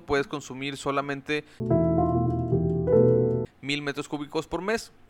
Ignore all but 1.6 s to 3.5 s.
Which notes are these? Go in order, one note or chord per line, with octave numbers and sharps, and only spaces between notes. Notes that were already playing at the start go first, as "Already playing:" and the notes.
Already playing: B2 A3
E2 E4
F4
B2 A3 E4
F4
E2 G4
B4
B2 A3 A4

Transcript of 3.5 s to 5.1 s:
1.000 metros cúbicos por mes.